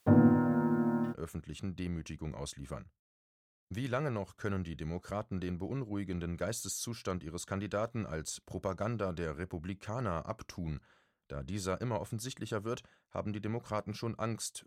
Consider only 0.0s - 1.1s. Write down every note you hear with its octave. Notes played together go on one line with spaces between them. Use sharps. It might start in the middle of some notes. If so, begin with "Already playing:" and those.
A#2 D#3 B3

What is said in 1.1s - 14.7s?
öffentlichen Demütigung ausliefern. Wie lange noch können die Demokraten den beunruhigenden Geisteszustand ihres Kandidaten als Propaganda der Republikaner abtun? Da dieser immer offensichtlicher wird, haben die Demokraten schon Angst,